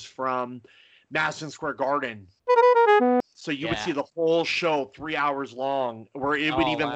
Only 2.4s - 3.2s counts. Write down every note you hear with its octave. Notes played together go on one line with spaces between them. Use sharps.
B4
A#4
B4
A#4
G#4
B3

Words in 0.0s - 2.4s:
from Madison Square Garden.